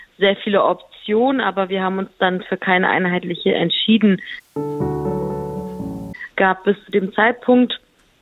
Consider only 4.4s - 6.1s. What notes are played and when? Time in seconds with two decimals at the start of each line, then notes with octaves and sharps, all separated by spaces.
4.56 D3 A4
4.80 D2 F#4
5.05 F#3 A4
5.21 B4
5.29 F#3 A4
5.55 F#3
5.79 A1